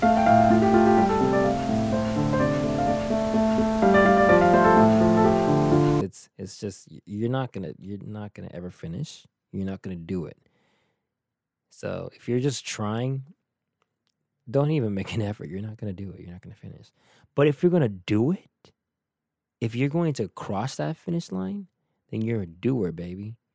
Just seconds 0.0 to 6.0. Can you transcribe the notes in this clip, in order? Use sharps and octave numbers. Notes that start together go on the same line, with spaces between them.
A3 F5
G5
A2 F5
A2 F4
G4
A3 F4
G4
G3 G4
A4
C3 A4
D5
A3 F5
A2
A3 C5
D3 A4
C5
C3 D5
A3
F5
A3 D5
A3
A3
A3
G3 F5
D5
G3 F5
D5
F3 D5
F5
A3 C5
A4
A2
F3
A4
A3 G4
D3
D3 F4